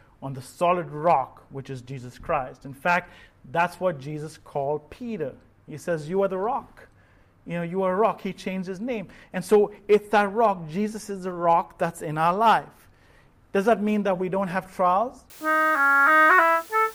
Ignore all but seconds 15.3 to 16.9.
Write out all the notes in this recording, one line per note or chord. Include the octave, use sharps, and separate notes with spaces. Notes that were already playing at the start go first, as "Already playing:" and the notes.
D#4
C#4
D#4
F#4
E4
A4